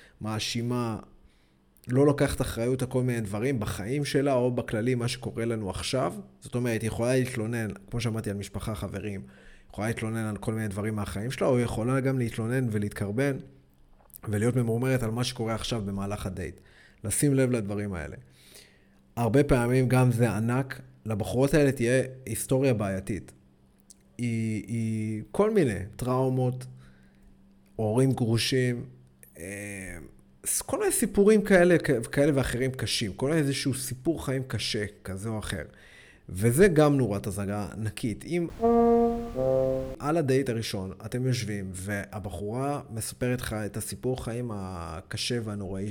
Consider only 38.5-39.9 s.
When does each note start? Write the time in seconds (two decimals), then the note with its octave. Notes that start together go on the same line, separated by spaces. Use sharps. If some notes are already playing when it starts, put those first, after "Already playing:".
38.62 A#3
39.36 C3